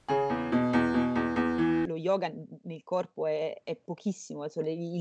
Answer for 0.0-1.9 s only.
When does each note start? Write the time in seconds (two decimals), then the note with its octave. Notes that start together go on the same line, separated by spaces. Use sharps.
0.08 C#3 G#4
0.30 E2
0.52 B2
0.73 E2
0.94 B2
1.15 E2
1.36 E2
1.58 E3